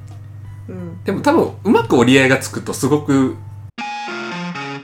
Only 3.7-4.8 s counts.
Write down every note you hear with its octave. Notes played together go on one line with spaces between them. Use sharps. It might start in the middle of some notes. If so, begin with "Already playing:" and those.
A#3 G#5
A3 F4
F3
C#3